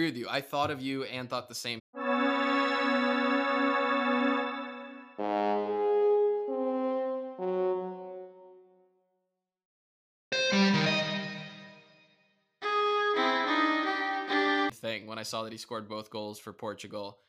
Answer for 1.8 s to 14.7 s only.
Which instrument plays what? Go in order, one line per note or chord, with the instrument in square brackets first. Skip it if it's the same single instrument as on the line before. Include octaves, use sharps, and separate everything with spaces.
[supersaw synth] B3 C#4 C#5 E6 A6
[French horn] G#2
G#4
C4
F#3
[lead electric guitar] C5
G3
D#3
D#5
[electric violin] G#4
C4 E4
D4 D#4
G4
D4 G4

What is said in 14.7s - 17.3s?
thing when i saw that he scored both goals for portugal